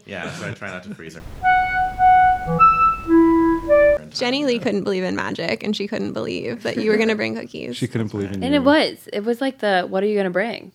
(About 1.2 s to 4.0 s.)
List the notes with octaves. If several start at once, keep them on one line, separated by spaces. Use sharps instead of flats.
F#5
F#5
E3
E6
E4
D5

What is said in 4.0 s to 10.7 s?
in time. Jenny Lee couldn't believe in magic and she couldn't believe that you were going to bring cookies. She couldn't believe in And you. it was. It was like the what are you gonna bring?